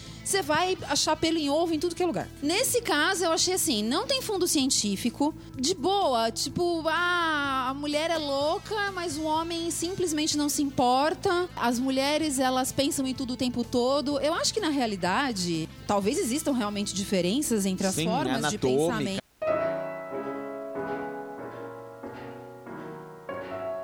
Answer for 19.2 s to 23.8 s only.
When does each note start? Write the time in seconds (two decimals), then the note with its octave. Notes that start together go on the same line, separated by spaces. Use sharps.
19.42 D#5
19.47 D#3 F#3 C#4 E4 E5
20.11 C#3 G#3 C#4 E4
20.75 C#3 E3 G#3 B3
21.38 A#2 A#3 C#4 E4
22.03 B2 A#3 C#4
22.66 D#3 F#3 A#3 E4
23.29 F#3 C#4 F#4 C#5
23.51 E5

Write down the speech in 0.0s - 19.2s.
Você vai achar pelo em ovo em tudo que é lugar. Nesse caso, eu achei assim: não tem fundo científico. De boa, tipo, ah, a mulher é louca, mas o homem simplesmente não se importa. As mulheres, elas pensam em tudo o tempo todo. Eu acho que na realidade, talvez existam realmente diferenças entre as Sim, formas de pensamento.